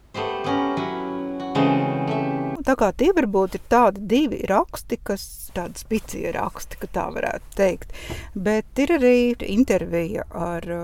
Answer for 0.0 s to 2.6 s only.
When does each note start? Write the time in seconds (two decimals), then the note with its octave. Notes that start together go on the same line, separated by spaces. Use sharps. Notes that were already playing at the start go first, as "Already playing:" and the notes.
0.14 A3 B3 G4 C5
0.44 B3 C#4 A#4
0.77 F#3 E4 B4
1.40 F#4
1.55 C#3 E3 G#3 A3 C4 C5
2.07 A3 G4 E5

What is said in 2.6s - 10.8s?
Tā kā tie varbūt ir tādi divi raksti, kas tādi spicie raksti, ka tā varētu teikt. Bet ir arī intervija ar